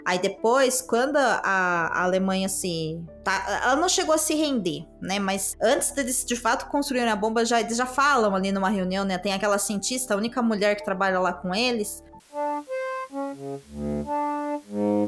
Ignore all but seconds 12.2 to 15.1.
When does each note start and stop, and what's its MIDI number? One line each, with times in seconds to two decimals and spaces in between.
12.32 12.58 62
12.69 13.04 72
13.12 13.32 61
13.33 13.55 49
13.65 14.01 38
14.05 14.55 62
14.64 15.04 44